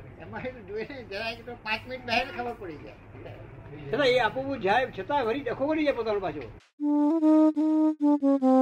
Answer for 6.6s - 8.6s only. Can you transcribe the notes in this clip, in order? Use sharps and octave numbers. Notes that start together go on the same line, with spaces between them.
D4
E4
D#4
D4
D#4
D4
C#4
C4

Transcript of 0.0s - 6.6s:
એમાં એ જોઈને જરા એક તો પાંચ મિનિટ બહાર ખબર પડી જાય. છતાં એ આપવું જાય છતાં વળી ડખો કરી જાય પોતાનો પાછો.